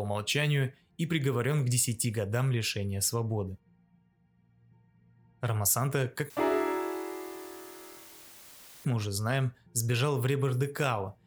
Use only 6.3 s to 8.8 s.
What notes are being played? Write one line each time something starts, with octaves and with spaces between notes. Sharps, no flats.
D4 E4 F#4 G#4 A#5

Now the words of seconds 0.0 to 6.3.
умолчанию и приговорен к 10 годам лишения свободы. Рамасанта, как